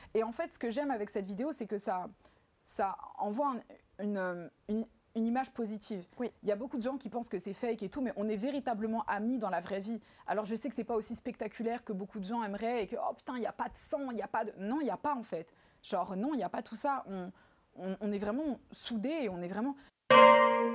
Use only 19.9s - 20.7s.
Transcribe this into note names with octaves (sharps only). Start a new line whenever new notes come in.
A#3 C5 D5 C6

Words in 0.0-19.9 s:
Et en fait, ce que j'aime avec cette vidéo, c'est que ça ça envoie un- une, une- une image positive. Oui. Il y a beaucoup de gens qui pensent que c'est fake et tout, mais on est véritablement amis dans la vraie vie. Alors je sais que c'est pas aussi spectaculaire que beaucoup de gens aimeraient et que oh putain, il n'y a pas de sang, il n'y a pas de. Non, il n'y a pas en fait. Genre non, il n'y a pas tout ça. On, on- on est vraiment soudés et on est vraiment.